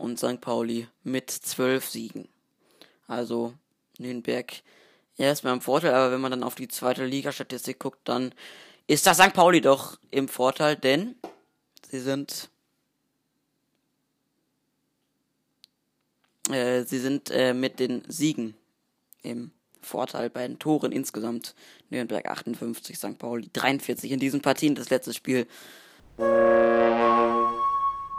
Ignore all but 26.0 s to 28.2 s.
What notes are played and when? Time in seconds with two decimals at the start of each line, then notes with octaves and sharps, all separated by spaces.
26.20 A#2 C#5
27.01 C#6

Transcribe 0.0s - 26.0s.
und St. Pauli mit 12 Siegen. Also Nürnberg erstmal im Vorteil, aber wenn man dann auf die zweite Liga-Statistik guckt, dann ist das St. Pauli doch im Vorteil, denn sie sind äh, sie sind äh, mit den Siegen im Vorteil bei den Toren insgesamt. Nürnberg 58, St. Pauli 43 in diesen Partien. Das letzte Spiel